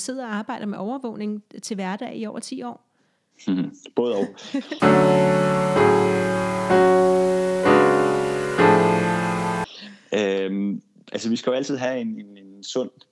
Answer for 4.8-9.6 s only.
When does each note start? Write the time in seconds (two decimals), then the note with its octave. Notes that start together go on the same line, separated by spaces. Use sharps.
4.82 D3 F#3 A3 C#4
5.76 A2 F#3 C#4 G#4
6.70 F#3 C#4 F#4
7.63 C#3 G#3 D4 F#4 B4
8.58 A2 F3 A3 D4 G#4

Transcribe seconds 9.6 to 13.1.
øhm, altså vi skal jo altid have en, en, en sund